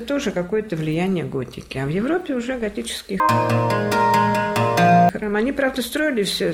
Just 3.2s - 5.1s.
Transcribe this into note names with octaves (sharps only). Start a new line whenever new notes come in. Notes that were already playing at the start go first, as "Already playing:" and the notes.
Already playing: D#4 C5
A#2
A#2
G#3
A#2 A#4
G#3
G#3
A#2
F3